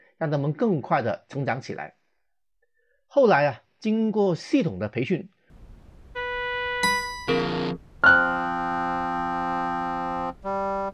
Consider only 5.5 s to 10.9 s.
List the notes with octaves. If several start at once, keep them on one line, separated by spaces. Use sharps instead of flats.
B4
B5
D3 F3 A#3 C4 G#4 A#4
F3 C4 F6 F#6
G3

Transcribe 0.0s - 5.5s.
让他们更快的成长起来。后来啊，经过系统的培训，